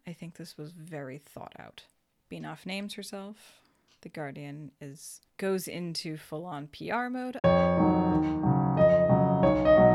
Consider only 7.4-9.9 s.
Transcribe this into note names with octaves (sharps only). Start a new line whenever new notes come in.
F2 C#5
D#3 F#3
D#2
C#3 F#3
F2 D#5
C#3 F#3
B1 C#5
D#5
B2 F#3